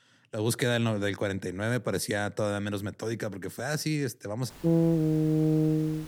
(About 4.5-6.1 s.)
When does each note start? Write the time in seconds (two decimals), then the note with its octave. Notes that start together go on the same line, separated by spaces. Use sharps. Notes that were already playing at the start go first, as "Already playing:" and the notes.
4.64 E3
4.98 D#3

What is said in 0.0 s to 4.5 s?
La búsqueda del, no- del 49 parecía todavía menos metódica porque fue así, este, vamos